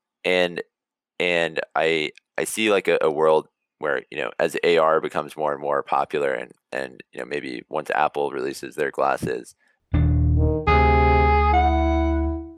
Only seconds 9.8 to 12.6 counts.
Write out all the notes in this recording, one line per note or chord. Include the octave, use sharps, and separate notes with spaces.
D#1 D#2 D4
D#3
D2 C3 G#4
E4 F#5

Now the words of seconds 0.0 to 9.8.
and and I I see like a, a world where you know as AR becomes more and more popular and and you know maybe once Apple releases their glasses